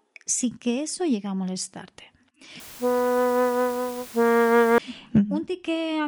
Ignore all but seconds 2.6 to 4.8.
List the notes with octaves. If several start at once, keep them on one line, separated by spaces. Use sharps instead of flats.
B3
A#3